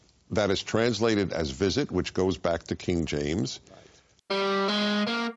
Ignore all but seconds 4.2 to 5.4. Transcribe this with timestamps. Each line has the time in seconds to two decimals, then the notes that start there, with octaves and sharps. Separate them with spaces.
4.30 G3
4.68 G#3
5.07 A#3